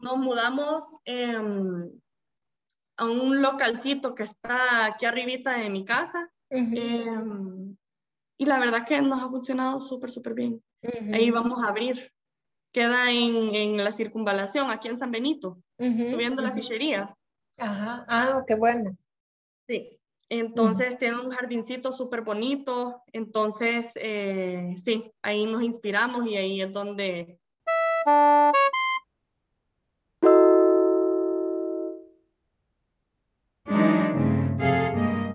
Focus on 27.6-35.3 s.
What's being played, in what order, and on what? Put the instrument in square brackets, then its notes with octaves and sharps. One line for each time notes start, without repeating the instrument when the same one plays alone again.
[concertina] E5
D4
C#5
C6
[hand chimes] E4 F#4 A4 D#5 E6
[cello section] E3 F#3 G#3 D4 D#4
G2 C#3 A3 C4
F2 C3 G#4 A4 F5
G2 G3 G#3 A#3 D#5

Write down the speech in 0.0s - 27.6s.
Nos mudamos a un localcito que está aquí arribita de mi casa. Em, y la verdad que nos ha funcionado súper, súper bien. Ahí vamos a abrir. Queda en, en, la circunvalación, aquí en San Benito, subiendo la fichería. Ajá, ah, qué bueno. Sí, entonces tiene un jardincito súper bonito. Entonces, eh, sí, ahí nos inspiramos y ahí es donde